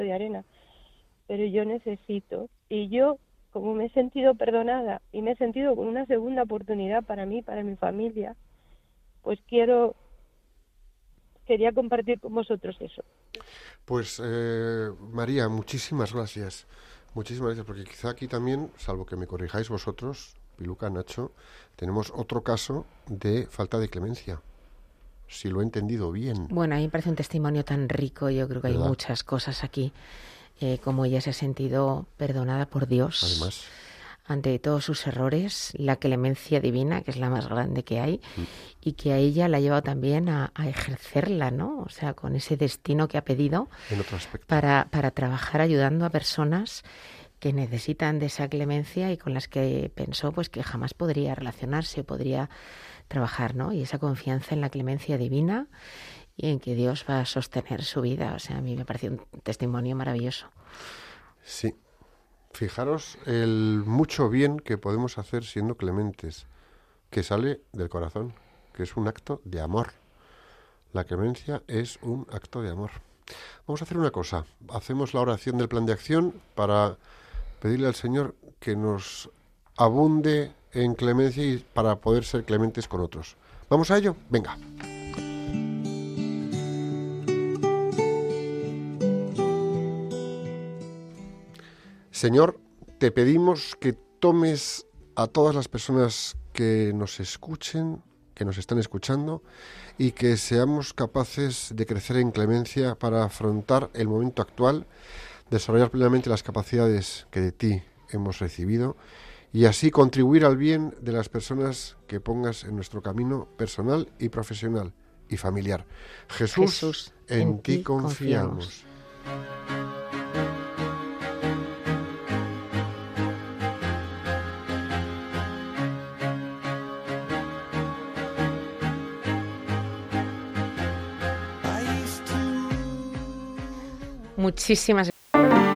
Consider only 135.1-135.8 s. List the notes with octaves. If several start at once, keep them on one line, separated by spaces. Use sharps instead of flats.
D3 D4
C4
G3 A#3 D4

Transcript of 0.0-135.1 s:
de arena, pero yo necesito y yo como me he sentido perdonada y me he sentido con una segunda oportunidad para mí, para mi familia, pues quiero quería compartir con vosotros eso. Pues eh, María, muchísimas gracias. Muchísimas gracias, porque quizá aquí también, salvo que me corrijáis vosotros, Piluca, Nacho, tenemos otro caso de falta de clemencia. Si lo he entendido bien. Bueno, a mí me parece un testimonio tan rico. Yo creo que hay muchas cosas aquí. Eh, como ella se ha sentido perdonada por Dios Además, ante todos sus errores, la clemencia divina, que es la más grande que hay, Mm. y que a ella la ha llevado también a, a ejercerla, ¿no? O sea, con ese destino que ha pedido en otro aspecto. para, para trabajar ayudando a personas que necesitan de esa clemencia y con las que pensó pues que jamás podría relacionarse, podría trabajar, ¿no? Y esa confianza en la clemencia divina y en que Dios va a sostener su vida. O sea, a mí me parece un testimonio maravilloso. Sí. Fijaros el mucho bien que podemos hacer siendo clementes, que sale del corazón, que es un acto de amor. La clemencia es un acto de amor. Vamos a hacer una cosa. Hacemos la oración del plan de acción para pedirle al Señor que nos abunde en clemencia y para poder ser clementes con otros. ¿Vamos a ello? Venga. Señor, te pedimos que tomes a todas las personas que nos escuchen, que nos están escuchando, y que seamos capaces de crecer en clemencia para afrontar el momento actual, desarrollar plenamente las capacidades que de ti hemos recibido y así contribuir al bien de las personas que pongas en nuestro camino personal y profesional y familiar. Jesús, Jesús, en, en ti confiamos. Muchísimas